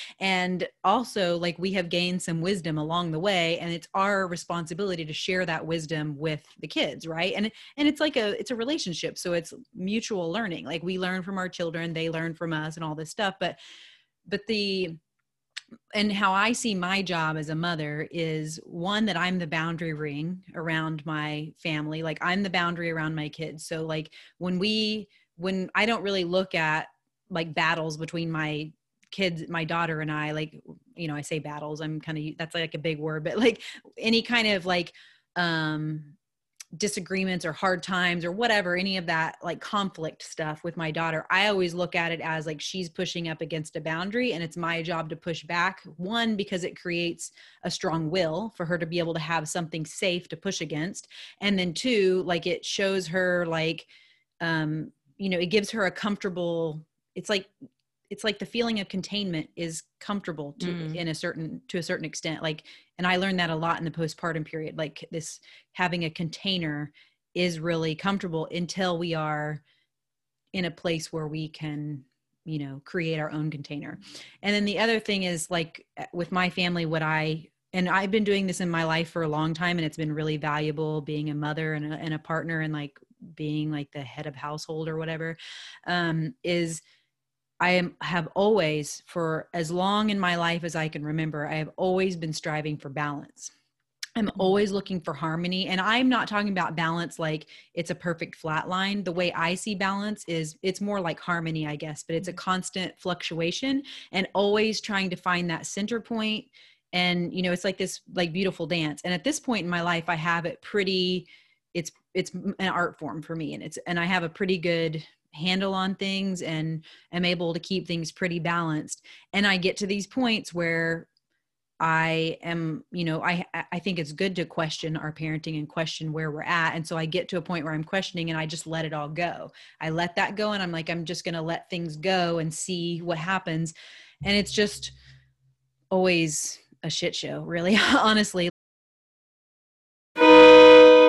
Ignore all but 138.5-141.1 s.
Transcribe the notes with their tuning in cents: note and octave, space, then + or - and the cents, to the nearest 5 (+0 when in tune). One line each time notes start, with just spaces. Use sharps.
D#4 +0 B4 +0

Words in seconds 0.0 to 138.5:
And also like we have gained some wisdom along the way and it's our responsibility to share that wisdom with the kids right? And and it's like a it's a relationship so it's mutual learning. Like we learn from our children they learn from us and all this stuff but but the and how I see my job as a mother is one that I'm the boundary ring around my family. Like I'm the boundary around my kids. So like when we when I don't really look at like battles between my kids my daughter and I like you know I say battles I'm kind of that's like a big word but like any kind of like um disagreements or hard times or whatever any of that like conflict stuff with my daughter i always look at it as like she's pushing up against a boundary and it's my job to push back one because it creates a strong will for her to be able to have something safe to push against and then two like it shows her like um you know it gives her a comfortable it's like it's like the feeling of containment is comfortable to mm. in a certain to a certain extent like and i learned that a lot in the postpartum period like this having a container is really comfortable until we are in a place where we can you know create our own container. And then the other thing is like uh, with my family what i and i've been doing this in my life for a long time and it's been really valuable being a mother and a, and a partner and like being like the head of household or whatever um, is I am, have always, for as long in my life as I can remember, I have always been striving for balance. I'm mm-hmm. always looking for harmony. And I'm not talking about balance like it's a perfect flat line. The way I see balance is it's more like harmony, I guess, but it's a mm-hmm. constant fluctuation and always trying to find that center point. And, you know, it's like this like beautiful dance. And at this point in my life, I have it pretty, it's, it's an art form for me. And it's, and I have a pretty good handle on things and am able to keep things pretty balanced. And i get to these points where i am you know i i think it's good to question our parenting and question where we're at. And so i get to a point where i'm questioning and i just let it all go. I let that go and i'm like i'm just going to let things go and see what happens. And it's just always a shit show really honestly.